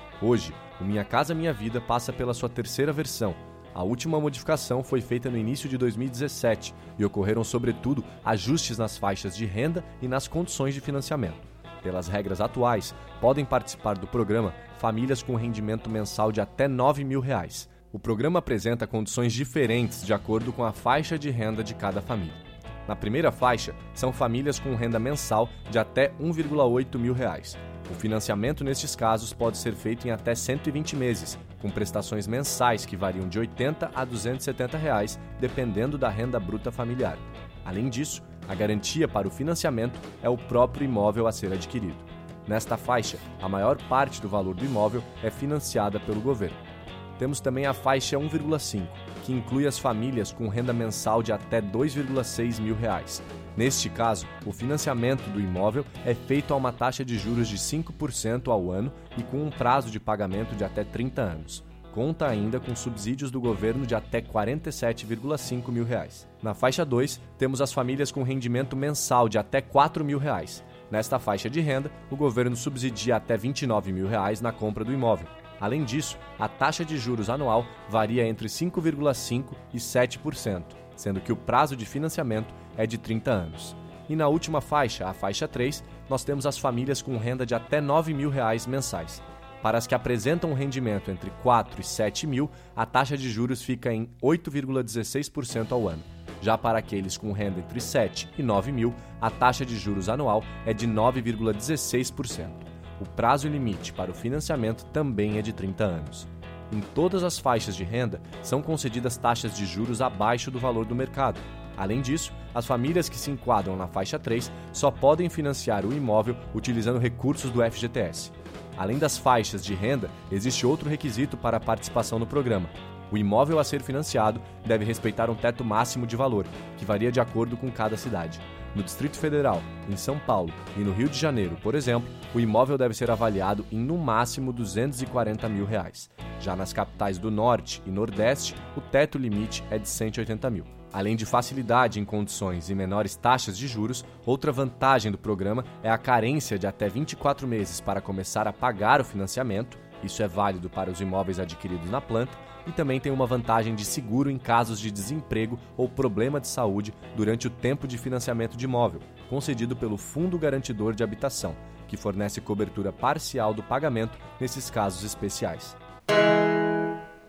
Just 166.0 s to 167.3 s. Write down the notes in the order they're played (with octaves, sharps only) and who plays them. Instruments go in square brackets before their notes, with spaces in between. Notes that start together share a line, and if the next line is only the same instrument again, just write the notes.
[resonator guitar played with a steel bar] E3 G#3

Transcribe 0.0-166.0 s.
Hoje, o Minha Casa Minha Vida passa pela sua terceira versão a última modificação foi feita no início de 2017 e ocorreram, sobretudo, ajustes nas faixas de renda e nas condições de financiamento. Pelas regras atuais, podem participar do programa famílias com rendimento mensal de até 9 mil reais. O programa apresenta condições diferentes de acordo com a faixa de renda de cada família. Na primeira faixa, são famílias com renda mensal de até 1,8 mil reais. O financiamento nestes casos pode ser feito em até 120 meses, com prestações mensais que variam de R$ 80 a 270 reais, dependendo da renda bruta familiar. Além disso, a garantia para o financiamento é o próprio imóvel a ser adquirido. Nesta faixa, a maior parte do valor do imóvel é financiada pelo governo. Temos também a faixa 1,5, que inclui as famílias com renda mensal de até 2,6 mil reais. Neste caso, o financiamento do imóvel é feito a uma taxa de juros de 5% ao ano e com um prazo de pagamento de até 30 anos. Conta ainda com subsídios do governo de até 47,5 mil reais. Na faixa 2, temos as famílias com rendimento mensal de até 4 mil reais. Nesta faixa de renda, o governo subsidia até 29 mil reais na compra do imóvel. Além disso, a taxa de juros anual varia entre 5,5% e 7%, sendo que o prazo de financiamento é de 30 anos. E na última faixa, a faixa 3, nós temos as famílias com renda de até 9 mil reais mensais. Para as que apresentam um rendimento entre 4 e 7 mil, a taxa de juros fica em 8,16% ao ano. Já para aqueles com renda entre 7 e 9 mil, a taxa de juros anual é de 9,16%. O prazo limite para o financiamento também é de 30 anos. Em todas as faixas de renda, são concedidas taxas de juros abaixo do valor do mercado, Além disso, as famílias que se enquadram na faixa 3 só podem financiar o imóvel utilizando recursos do FGTS. Além das faixas de renda, existe outro requisito para a participação no programa. O imóvel a ser financiado deve respeitar um teto máximo de valor, que varia de acordo com cada cidade. No Distrito Federal, em São Paulo e no Rio de Janeiro, por exemplo, o imóvel deve ser avaliado em no máximo 240 mil reais. Já nas capitais do Norte e Nordeste, o teto limite é de 180 mil. Além de facilidade em condições e menores taxas de juros, outra vantagem do programa é a carência de até 24 meses para começar a pagar o financiamento. Isso é válido para os imóveis adquiridos na planta e também tem uma vantagem de seguro em casos de desemprego ou problema de saúde durante o tempo de financiamento de imóvel, concedido pelo Fundo Garantidor de Habitação, que fornece cobertura parcial do pagamento nesses casos especiais.